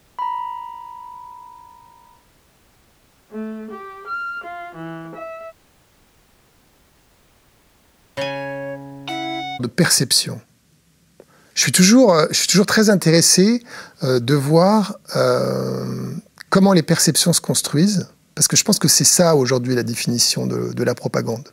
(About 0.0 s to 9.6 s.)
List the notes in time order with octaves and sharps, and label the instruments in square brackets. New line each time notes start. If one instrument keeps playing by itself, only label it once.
[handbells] A#5 B5
[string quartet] A3
G4
F6
F4
E3
E5
[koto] C#3 G#5 [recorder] C#5
[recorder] E4 [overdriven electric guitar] F#5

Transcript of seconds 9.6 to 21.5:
de perception. Je suis toujours, euh, très intéressé euh, de voir euh, comment les perceptions se construisent, parce que je pense que c'est ça aujourd'hui la définition de, de la propagande.